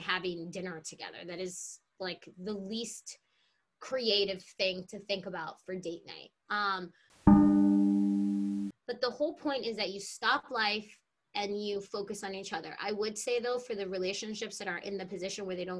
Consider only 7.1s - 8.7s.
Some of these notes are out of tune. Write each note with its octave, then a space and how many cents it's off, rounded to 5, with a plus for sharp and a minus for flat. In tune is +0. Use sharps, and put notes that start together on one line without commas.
G#3 -45 D4 +20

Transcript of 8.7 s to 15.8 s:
but the whole point is that you stop life and you focus on each other. I would say though, for the relationships that are in the position where they don't